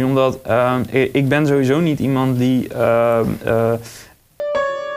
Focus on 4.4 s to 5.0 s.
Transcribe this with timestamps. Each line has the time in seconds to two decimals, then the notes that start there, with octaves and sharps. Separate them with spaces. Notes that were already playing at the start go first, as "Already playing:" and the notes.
Already playing: D5
4.55 C#5